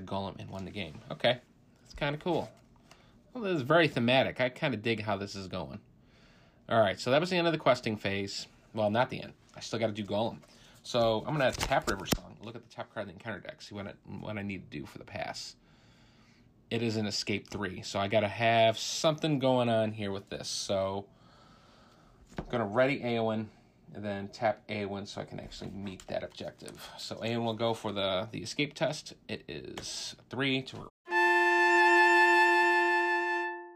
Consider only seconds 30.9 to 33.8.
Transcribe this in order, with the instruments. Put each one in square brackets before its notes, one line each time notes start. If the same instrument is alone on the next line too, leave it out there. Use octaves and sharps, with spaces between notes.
[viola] F4 A5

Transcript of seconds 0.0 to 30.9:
Gollum and won the game. Okay, that's kind of cool. Well, this is very thematic. I kind of dig how this is going. All right, so that was the end of the questing phase. Well, not the end. I still got to do Gollum. So I'm going to tap River Song. Look at the top card of the encounter deck. See what I, what I need to do for the pass. It is an escape three, so I got to have something going on here with this. So I'm going to ready Eowyn and then tap Eowyn so I can actually meet that objective. So Eowyn will go for the, the escape test. It is three to her